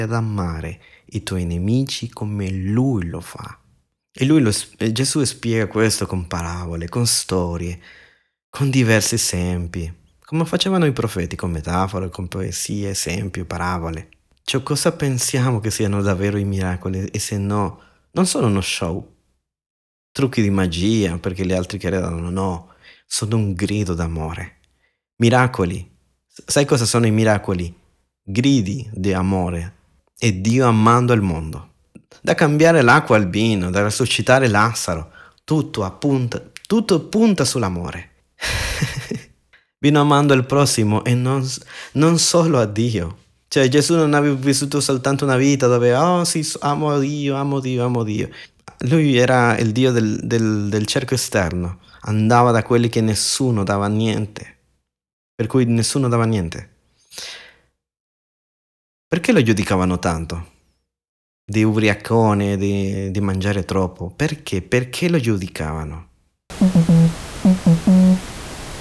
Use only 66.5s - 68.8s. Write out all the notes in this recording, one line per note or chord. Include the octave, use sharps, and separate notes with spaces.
F#3
E3
E3
F#3
E3
F#3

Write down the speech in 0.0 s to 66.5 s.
ad amare i tuoi nemici come Lui lo fa. E lui lo, Gesù spiega questo con parabole, con storie, con diversi esempi, come facevano i profeti, con metafore, con poesie, esempi, parabole. Cioè, cosa pensiamo che siano davvero i miracoli? E se no, non sono uno show. Trucchi di magia perché gli altri credono, no, sono un grido d'amore. Miracoli. Sai cosa sono i miracoli? Gridi di amore. È Dio amando il mondo. Da cambiare l'acqua al vino, da resuscitare Lazzaro, tutto appunta, tutto punta sull'amore. Vino amando il prossimo e non, non solo a Dio. Cioè Gesù non aveva vissuto soltanto una vita dove, oh sì, amo Dio, amo Dio, amo Dio. Lui era il Dio del, del, del cerco esterno, andava da quelli che nessuno dava niente, per cui nessuno dava niente. Perché lo giudicavano tanto? Di ubriacone, di, di mangiare troppo. Perché? Perché lo giudicavano?